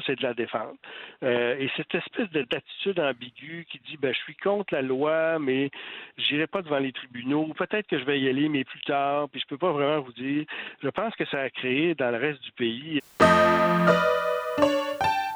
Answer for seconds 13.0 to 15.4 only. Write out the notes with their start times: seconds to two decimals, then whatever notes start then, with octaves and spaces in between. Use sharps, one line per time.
13.20 F2 F3 A3 D#5 G6
13.87 B4 D5 D#5 F6
14.58 D4 C#5
15.01 G5 A5